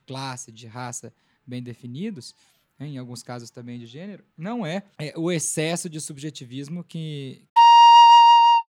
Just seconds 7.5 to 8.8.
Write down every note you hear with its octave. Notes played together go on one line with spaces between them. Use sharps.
A#5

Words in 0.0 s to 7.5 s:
classe, de raça bem definidos, né, em alguns casos também de gênero, não é, é o excesso de subjetivismo que,